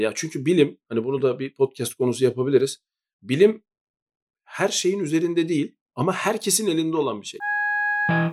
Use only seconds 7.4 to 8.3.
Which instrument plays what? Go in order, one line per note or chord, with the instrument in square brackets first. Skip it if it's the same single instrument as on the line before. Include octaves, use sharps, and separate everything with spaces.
[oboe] G#5
[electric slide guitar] E3 D#5